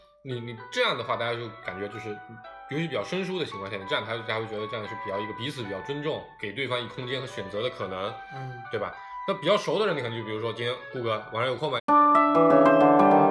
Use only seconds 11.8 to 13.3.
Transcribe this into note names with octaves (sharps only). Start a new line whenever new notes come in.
D4
E5
E3
C#3
C5
D3
G3
D#3